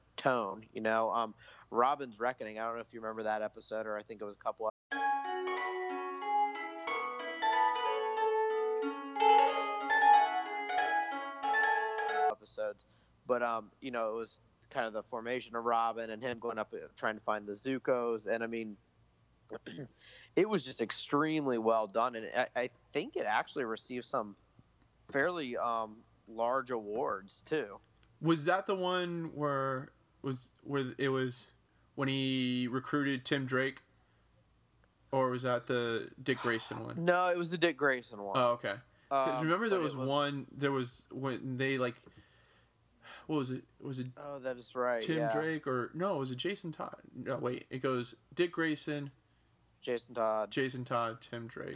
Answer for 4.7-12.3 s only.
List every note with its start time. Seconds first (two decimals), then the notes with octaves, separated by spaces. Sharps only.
4.91 C#4 G#5
5.25 F#4
5.47 C#6
5.56 F#4 B5
5.89 C#4
6.22 G#4
6.55 E4
6.87 B3 C#6
7.19 E4
7.42 A5
7.52 B3 B5
7.75 B4
7.85 A4 C#5
8.17 A4
8.50 B3
8.82 C#4
9.15 G#4 A4
9.29 B4
9.38 C#5
9.47 G#4 D#5
9.80 C#4
9.90 A5
10.01 G#5
10.13 E4 F#5
10.45 G#4
10.69 F#5
10.78 E4 G#5
11.11 C#4
11.43 A3 G#5
11.53 A5
11.63 G#5
11.76 A3
11.98 G#5
12.08 A3 F#5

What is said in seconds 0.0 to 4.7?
tone. You know, um, Robin's Reckoning. I don't know if you remember that episode, or I think it was a couple